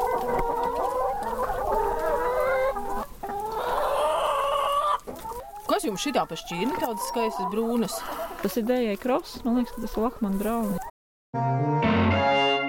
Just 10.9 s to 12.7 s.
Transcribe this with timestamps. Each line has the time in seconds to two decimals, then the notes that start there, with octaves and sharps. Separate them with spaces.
11.34 C3 A#3
11.58 D3
11.84 F#2 A3 C4
12.12 C#3 C#4 F5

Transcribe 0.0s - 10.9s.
Jums šitā pa šķīri tādas skaistas brūnas? Tas ir dējai kross, man liekas, tas ir Lakmana brālis.